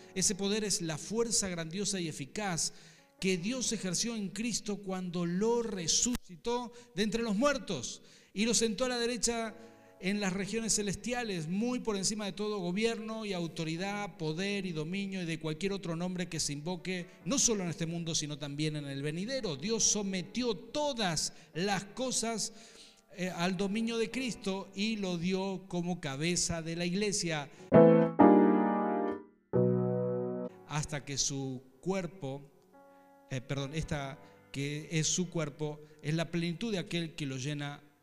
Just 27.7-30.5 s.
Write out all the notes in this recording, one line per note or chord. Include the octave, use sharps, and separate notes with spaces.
E3 A3 B3 C4
G3 A#3 D4 D#4 F4 G#4
B2 F#3